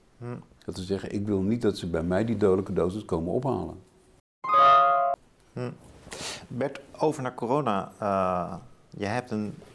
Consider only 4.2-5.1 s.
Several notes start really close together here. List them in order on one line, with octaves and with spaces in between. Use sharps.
C6 D#6 C#5 F5 E5